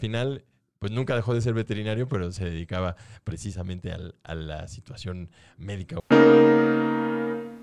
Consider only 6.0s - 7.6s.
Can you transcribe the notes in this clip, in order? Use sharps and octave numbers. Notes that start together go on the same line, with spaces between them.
C#3 A#3 B3 D#4 A#4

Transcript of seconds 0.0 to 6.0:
final, pues nunca dejó de ser veterinario, pero se dedicaba precisamente al, a la situación médica